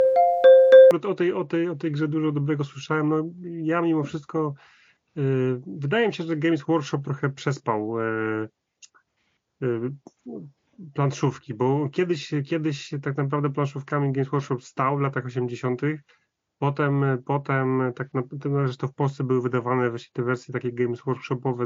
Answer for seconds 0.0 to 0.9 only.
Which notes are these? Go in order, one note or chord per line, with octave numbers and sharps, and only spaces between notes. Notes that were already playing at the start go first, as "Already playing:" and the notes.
Already playing: C5
F5
C5
C5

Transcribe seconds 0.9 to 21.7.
o tej, o, tej, o tej grze dużo dobrego słyszałem. No, ja mimo wszystko yy, wydaje mi się, że Games Workshop trochę przespał yy, yy, planszówki, bo kiedyś, kiedyś tak naprawdę planszówkami Games Workshop stał w latach 80. Potem, potem tak naprawdę zresztą w Polsce były wydawane właśnie te wersje takie Games Workshopowe